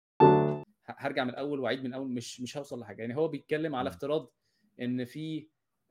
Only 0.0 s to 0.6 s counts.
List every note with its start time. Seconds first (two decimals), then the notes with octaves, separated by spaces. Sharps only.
0.20 D2 D3 F#3 D4 A5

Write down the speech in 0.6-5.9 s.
هرجع من الأول وأعيد من الأول مش مش هوصل لحاجة يعني هو بيتكلم على. افتراض إن في آه،